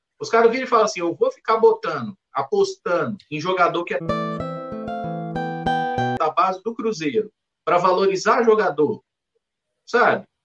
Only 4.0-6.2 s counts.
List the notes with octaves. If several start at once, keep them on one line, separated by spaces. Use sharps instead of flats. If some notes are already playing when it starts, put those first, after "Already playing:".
Already playing: E3
A3 D5
C4 E5
A3
F5
E3
B3 G5
B3 G5
B2 G5